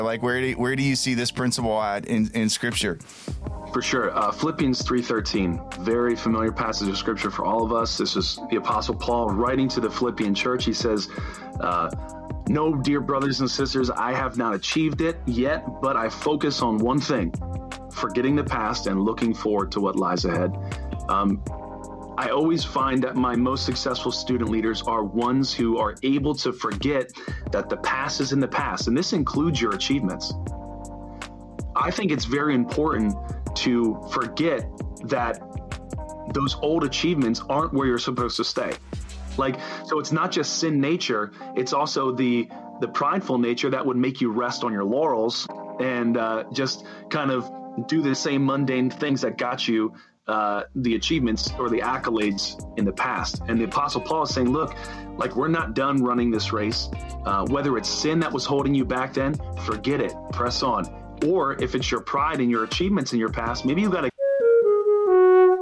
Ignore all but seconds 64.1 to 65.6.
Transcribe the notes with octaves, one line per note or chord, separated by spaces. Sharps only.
C#5
A#4
G#4
G#4
F#4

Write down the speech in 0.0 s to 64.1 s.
Like, where do where do you see this principle at in in scripture? For sure. Uh, Philippians 3.13, very familiar passage of scripture for all of us. This is the Apostle Paul writing to the Philippian church. He says, uh, no, dear brothers and sisters, I have not achieved it yet, but I focus on one thing, forgetting the past and looking forward to what lies ahead. Um, I always find that my most successful student leaders are ones who are able to forget that the past is in the past, and this includes your achievements. I think it's very important to forget that those old achievements aren't where you're supposed to stay. Like, so it's not just sin nature; it's also the the prideful nature that would make you rest on your laurels and uh, just kind of do the same mundane things that got you uh, the achievements or the accolades in the past. And the Apostle Paul is saying, look, like we're not done running this race. Uh, whether it's sin that was holding you back then, forget it, press on. Or if it's your pride and your achievements in your past, maybe you've got a